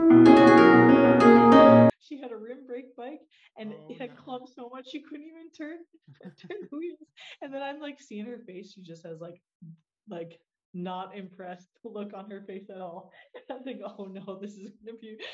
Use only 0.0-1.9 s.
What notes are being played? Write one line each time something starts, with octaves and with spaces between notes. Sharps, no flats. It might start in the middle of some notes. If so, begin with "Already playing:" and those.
Already playing: E4
B2
C#4 G#4
F#4
B2
G#4
F#3 A#4
B2
C#4
B2
A#3 G#4
A#3
C#4 D#4
A#2